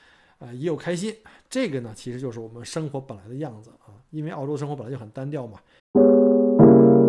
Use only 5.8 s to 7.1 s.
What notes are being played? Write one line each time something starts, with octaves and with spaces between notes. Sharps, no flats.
G#3 B3 G4 C#5
C#3 G3 A#3 E4